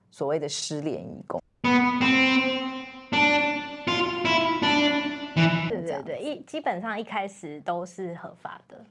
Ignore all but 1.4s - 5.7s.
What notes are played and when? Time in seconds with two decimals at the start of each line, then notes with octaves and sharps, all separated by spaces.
1.65 B3
2.01 C4
3.13 D4
3.88 F4
4.25 E4
4.63 D4
5.37 E3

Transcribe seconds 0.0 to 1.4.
所谓的失联义工。